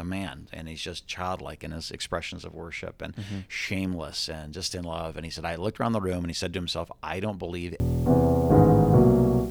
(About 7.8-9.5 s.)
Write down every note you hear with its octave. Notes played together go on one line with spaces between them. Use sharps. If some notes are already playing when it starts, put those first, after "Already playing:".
Already playing: E1
E2 C3 E3
A1 G#2 D#3 G#3 B3
C2 B2 F#3 A#3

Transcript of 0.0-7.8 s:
man, and he's just childlike in his expressions of worship and Mm-hmm. shameless and just in love. And he said, I looked around the room and he said to himself, I don't believe